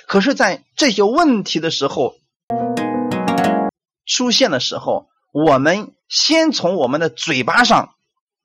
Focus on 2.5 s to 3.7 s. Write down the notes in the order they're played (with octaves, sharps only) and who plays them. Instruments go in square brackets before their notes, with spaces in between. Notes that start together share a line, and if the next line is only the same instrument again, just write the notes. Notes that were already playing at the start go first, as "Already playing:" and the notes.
Already playing: [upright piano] B2 [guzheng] A#3
[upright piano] B3
[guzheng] G#3 [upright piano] D#4
[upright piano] B3
[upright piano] F#3 [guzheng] G#3
[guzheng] A#3 [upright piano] C#4
[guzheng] F#3
[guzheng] G#3 [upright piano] E4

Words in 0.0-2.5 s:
可是，在这些问题的时候